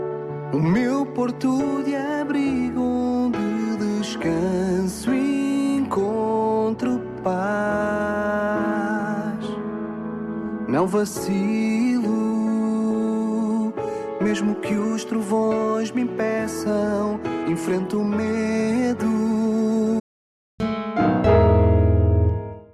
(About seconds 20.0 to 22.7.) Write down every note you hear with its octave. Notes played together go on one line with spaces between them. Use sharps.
G#3 A3
B1 D#3 F5
E2 G#2 G#3 G#4 A#4 E5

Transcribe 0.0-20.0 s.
o meu porto de abrigo, onde descanso e encontro paz. Não vacilo mesmo que os trovões me impeçam, enfrento o medo